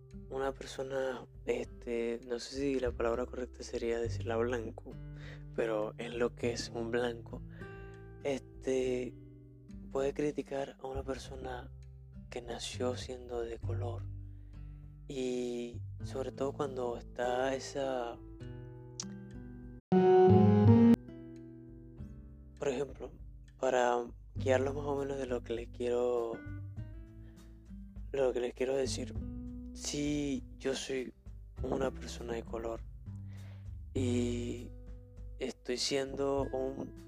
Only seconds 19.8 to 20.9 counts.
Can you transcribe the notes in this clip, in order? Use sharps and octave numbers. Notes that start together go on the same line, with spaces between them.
F#3
G#2
A#3